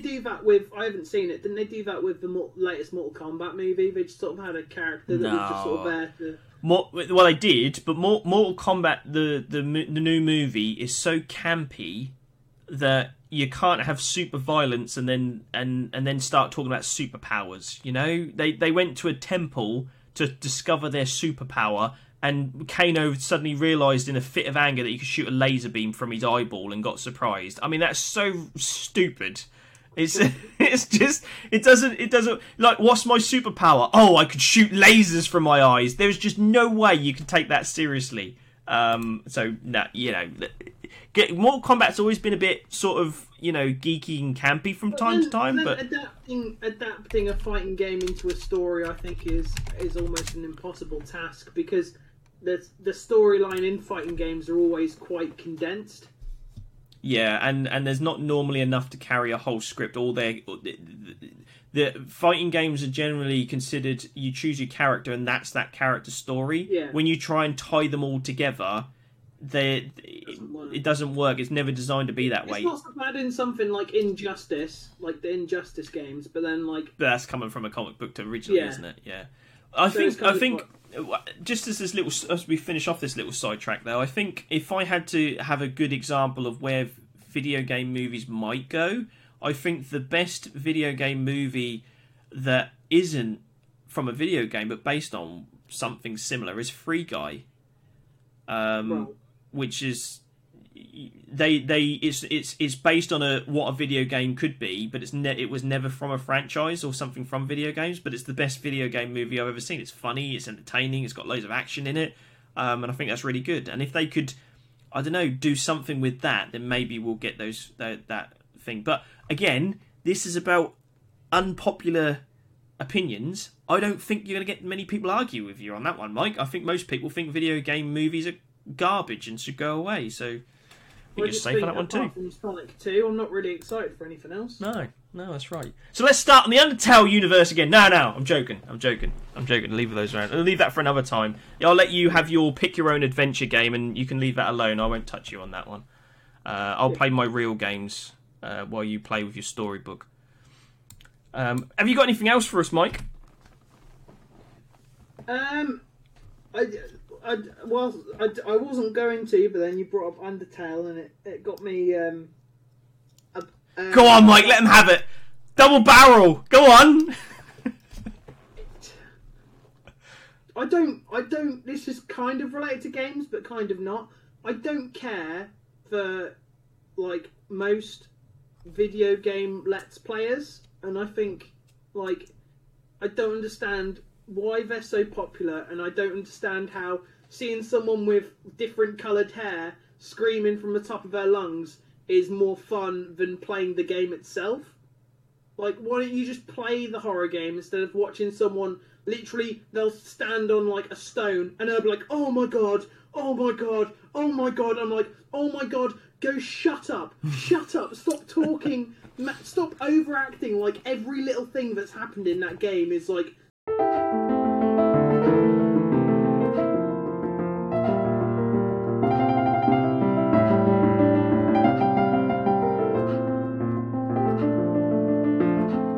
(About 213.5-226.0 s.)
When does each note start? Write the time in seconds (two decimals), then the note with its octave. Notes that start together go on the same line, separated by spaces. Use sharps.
213.67 A4
213.79 E4 G4
213.96 E4
214.12 A3
214.29 C4
214.44 A3
214.61 A3
214.78 E4
214.94 D3
215.10 A3 A4
215.22 E3 A#4
215.34 A4
215.43 A3
215.59 A3
215.76 E3
215.92 C3
216.08 A3
216.24 C4
216.40 A#3 C5
216.57 E4
216.74 F3
216.90 E4
217.06 F3
217.23 F3
217.39 F3
217.55 A#3
217.72 A#2 E5
217.84 G3 F5
217.96 E5
218.05 A#2
218.21 A#2
218.37 A#3
218.53 G3
218.70 A#2
218.87 A#2
219.02 C3 F5
219.11 G5
219.19 C4 F5
219.29 G5
219.35 E4 F5
219.46 G5
219.52 C4 F5
219.62 G5
219.68 C3 F5
219.84 E4
220.01 G3
220.17 E4
220.33 A2 E5
220.50 G3
220.67 G3
220.83 A2
220.99 D4
221.15 D4
221.32 A2
221.48 A2
221.55 G5
221.64 C3 F5
221.81 G3 G5
221.97 G3 F5
222.13 C4 F5
222.29 C4 F5
222.46 G3 G5
222.62 C4 A#4
222.78 E4 A4
222.95 A#2 C5
223.11 C4
223.27 C4
223.43 C4
223.60 A#2
223.77 A#2
223.93 C4
224.10 A#2
224.16 G4
224.26 A3 A4
224.42 D4
224.58 F3
224.75 D4
224.91 A3
225.08 D4
225.24 D4
225.40 F3
225.57 A3
225.73 C4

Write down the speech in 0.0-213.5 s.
do that with? I haven't seen it. Didn't they do that with the latest Mortal Kombat movie? They just sort of had a character that no. was just sort of there to. More, well, they did, but Mortal Kombat, the, the the new movie, is so campy that you can't have super violence and then and and then start talking about superpowers. You know, they they went to a temple to discover their superpower, and Kano suddenly realised in a fit of anger that he could shoot a laser beam from his eyeball and got surprised. I mean, that's so stupid. It's it's just it doesn't it doesn't like what's my superpower? Oh, I could shoot lasers from my eyes. There's just no way you can take that seriously. Um, so nah, you know, get, Mortal Kombat's always been a bit sort of you know geeky and campy from but time then, to time. But adapting adapting a fighting game into a story, I think, is is almost an impossible task because the the storyline in fighting games are always quite condensed. Yeah, and and there's not normally enough to carry a whole script. All their the fighting games are generally considered you choose your character and that's that character story. Yeah. When you try and tie them all together, they it, it, doesn't work. It's never designed to be that it's way. It's not so bad in something like Injustice, like the Injustice games, but then like but that's coming from a comic book to originally, yeah. isn't it? Yeah. I so think I think. Just as this little as we finish off this little sidetrack though, I think if I had to have a good example of where video game movies might go, I think the best video game movie that isn't from a video game but based on something similar is Free Guy, um, which is they they it's it's it's based on a what a video game could be, but it's ne- it was never from a franchise or something from video games. But it's the best video game movie I've ever seen. It's funny, it's entertaining, it's got loads of action in it, um, and I think that's really good. And if they could, I don't know, do something with that, then maybe we'll get those that, that thing. But again, this is about unpopular opinions. I don't think you're going to get many people argue with you on that one, Mike. I think most people think video game movies are garbage and should go away. So you're safe on that one too. From Sonic 2, I'm not really excited for anything else. No, no, that's right. So let's start on the Undertale universe again. No, no, I'm joking. I'm joking. I'm joking. Leave those around. I'll leave that for another time. I'll let you have your pick your own adventure game, and you can leave that alone. I won't touch you on that one. Uh, I'll yeah. play my real games uh, while you play with your storybook. Um, have you got anything else for us, Mike? Um, I, I, well, I, I wasn't going to, but then you brought up Undertale, and it, it got me. Um, uh, Go on, Mike. Let him have it. Double barrel. Go on. I don't. I don't. This is kind of related to games, but kind of not. I don't care for like most video game let's players, and I think like I don't understand why they're so popular, and I don't understand how seeing someone with different coloured hair screaming from the top of their lungs is more fun than playing the game itself. Like, why don't you just play the horror game instead of watching someone literally they'll stand on like a stone and they'll be like, "Oh my god, oh my god, oh my god." I'm like, "Oh my god, go shut up, shut up, stop talking, ma- stop overacting." Like every little thing that's happened in that game is like